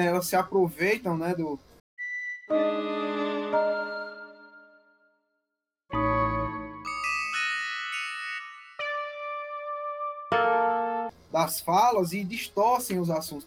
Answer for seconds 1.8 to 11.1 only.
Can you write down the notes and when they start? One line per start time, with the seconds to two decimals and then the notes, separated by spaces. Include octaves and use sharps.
1.99 B6
2.50 G#3 D4 D#4 D#5 D#6
3.53 D#5 A#5 F6
5.93 A1 A3 D#4 C#5 B5 D#6
6.85 D6 D#6 C#7
7.04 D6 B6 D#7 E7
7.32 D#6 E6 F#6 A6 A#6 D#7
7.92 C#7 D#7 F7
8.79 D5
10.32 A#3 A4